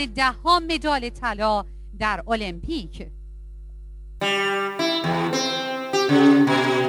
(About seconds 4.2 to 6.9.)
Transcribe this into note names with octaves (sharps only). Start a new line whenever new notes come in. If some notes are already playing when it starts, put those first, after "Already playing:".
G3
E4
E2
C4
G4
C#3
B2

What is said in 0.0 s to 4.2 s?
دهها مدال طلا در المپیک.